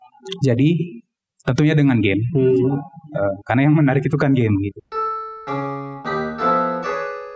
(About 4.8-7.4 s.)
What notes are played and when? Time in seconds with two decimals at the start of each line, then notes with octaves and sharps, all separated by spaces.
4.92 A4
5.47 C#3 C#4 D6
6.05 D#2 D#4 G4 B5
6.38 F3 B3 E4 F4 A4
6.83 G#4 B4 C#5 D5 A5 C#6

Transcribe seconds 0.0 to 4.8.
Jadi tentunya dengan game. Hmm. Uh, karena yang menarik itu kan game gitu.